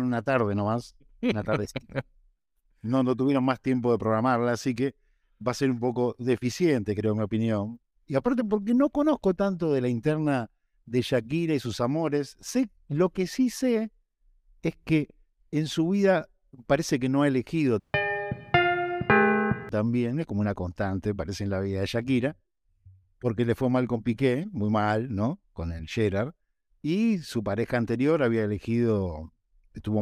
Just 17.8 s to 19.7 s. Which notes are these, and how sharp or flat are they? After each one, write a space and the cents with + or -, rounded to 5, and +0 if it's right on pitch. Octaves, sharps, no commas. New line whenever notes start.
G#4 -30 D5 +40
F4 +20 F5 +0
A3 -45 G4 +40 A#4 +30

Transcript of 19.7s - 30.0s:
también, es como una constante, parece en la vida de Shakira, porque le fue mal con Piqué, muy mal, ¿no? Con el Gerard. Y su pareja anterior había elegido, estuvo